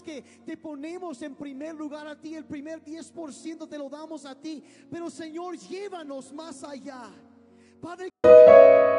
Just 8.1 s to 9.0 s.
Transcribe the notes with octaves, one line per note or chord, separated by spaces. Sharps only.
B4 D#5
C#5 E5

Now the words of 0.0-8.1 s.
que te ponemos en primer lugar a ti, el primer 10% te lo damos a ti. Pero Señor, llévanos más allá. Padre,